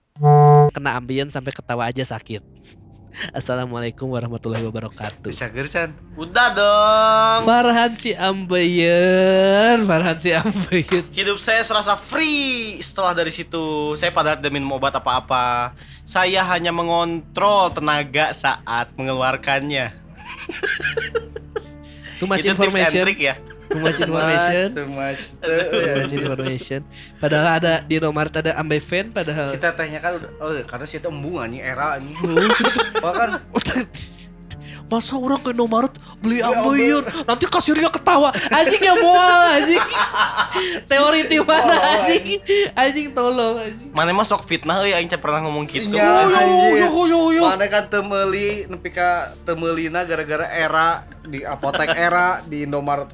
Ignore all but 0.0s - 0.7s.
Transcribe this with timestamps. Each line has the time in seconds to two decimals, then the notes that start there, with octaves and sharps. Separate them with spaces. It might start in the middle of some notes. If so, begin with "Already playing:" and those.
0.19 D3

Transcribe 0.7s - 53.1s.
kena ambien sampai ketawa aja sakit. Assalamualaikum warahmatullahi wabarakatuh. Bisa gersan. Udah dong. Farhan si ambeien, Farhan si ambeien. Hidup saya serasa free setelah dari situ. Saya padahal tidak minum obat apa-apa. Saya hanya mengontrol tenaga saat mengeluarkannya. Itu tips and information. trick ya. Too much information. Too much, Too too much information. Padahal ada di nomor ada ambeven padahal. Si tetehnya kan oh karena si teh embung anjing era anjing. Oh kan Masa orang ke Indomaret beli ambeien Nanti kasirnya ketawa Anjing yang mual anjing Teori di mana anjing Anjing tolong anjing Mana mah sok fitnah euy aing pernah ngomong gitu. Oh, yo, anjing. yo, yo, yo. Mana kan temeli nepi ka temelina gara-gara era di apotek era di Indomaret